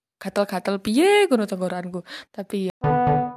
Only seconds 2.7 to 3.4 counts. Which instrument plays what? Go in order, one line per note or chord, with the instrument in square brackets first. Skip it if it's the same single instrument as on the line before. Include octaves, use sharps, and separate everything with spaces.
[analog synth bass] D3 [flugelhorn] B3
[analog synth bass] D3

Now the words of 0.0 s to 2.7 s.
gatel-gatel. Piye ngono tenggorokanku? Tapi